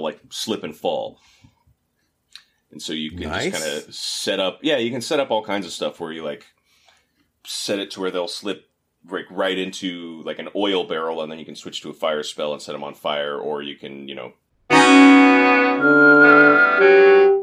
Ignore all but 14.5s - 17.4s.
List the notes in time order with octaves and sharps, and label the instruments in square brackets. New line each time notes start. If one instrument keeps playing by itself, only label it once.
[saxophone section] F#2 B3 [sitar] C#4 D#4 F#4
[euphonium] D3 [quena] F6
[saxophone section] G3 A3 B3
[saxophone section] G2 F#3 [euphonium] G4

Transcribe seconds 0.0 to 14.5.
like slip and fall. And so you can Nice. just kind of set up, yeah, you can set up all kinds of stuff where you like set it to where they'll slip like right into like an oil barrel and then you can switch to a fire spell and set them on fire or you can, you know,